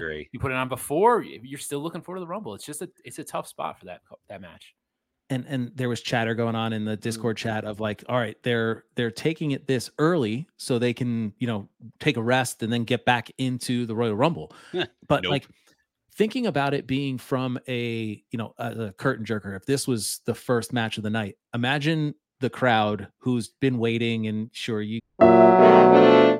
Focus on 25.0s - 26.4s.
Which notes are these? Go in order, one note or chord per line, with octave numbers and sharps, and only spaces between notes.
A#2 F#3 E5
B2 D#3 G3 A3
F3 A3 D4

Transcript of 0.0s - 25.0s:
agree. you put it on before, you're still looking forward to the Rumble. It's just a, it's a tough spot for that that match. And and there was chatter going on in the discord chat of like all right they're they're taking it this early so they can you know take a rest and then get back into the royal rumble. But Nope. like thinking about it being from a you know a, a curtain jerker if this was the first match of the night imagine the crowd who's been waiting and sure you